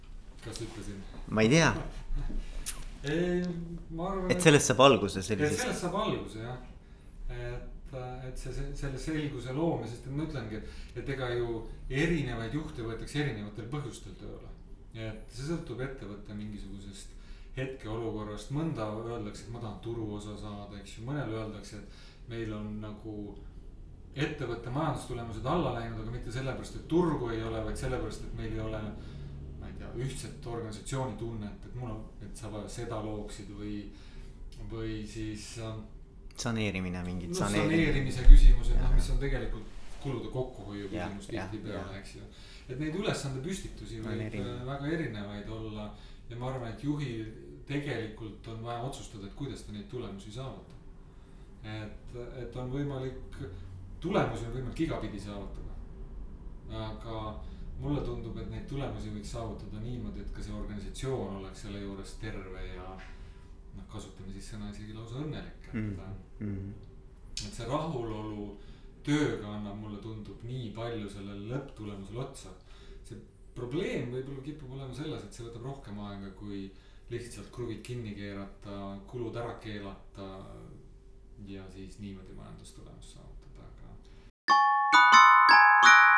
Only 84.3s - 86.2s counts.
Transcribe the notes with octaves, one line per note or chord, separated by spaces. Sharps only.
G#5 C#6 A6
B5 D#6 F#6 C#7
C6 D#6 E6 A6 C#7
G#5 A#5 G#6
C#6 D#6 E6 F#6 A#6 D7